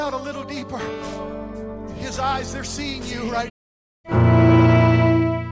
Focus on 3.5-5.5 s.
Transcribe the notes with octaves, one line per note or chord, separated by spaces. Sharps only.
F2 A#2 E4